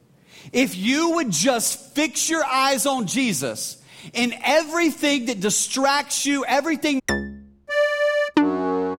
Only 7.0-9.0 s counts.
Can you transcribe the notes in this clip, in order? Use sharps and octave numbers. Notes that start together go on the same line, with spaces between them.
C#2 A6
D5
F#2 D4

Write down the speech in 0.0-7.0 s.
If you would just fix your eyes on Jesus and everything that distracts you, everything